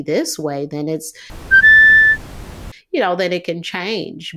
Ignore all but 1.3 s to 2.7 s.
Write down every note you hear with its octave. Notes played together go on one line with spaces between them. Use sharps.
G6
A6